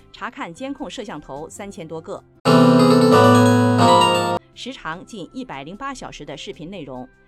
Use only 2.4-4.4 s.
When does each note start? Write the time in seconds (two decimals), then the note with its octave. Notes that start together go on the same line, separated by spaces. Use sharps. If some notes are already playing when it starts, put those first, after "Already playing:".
2.46 E2 C3 E3 G3 C4 A4
2.79 G#4
2.90 A4
3.01 A4
3.12 A2 F#3 B3 D5
3.24 D5
3.35 G#5
3.46 G#5
3.79 G#2 F3 A#3 D#4
3.88 B5
4.01 A#5
4.15 A5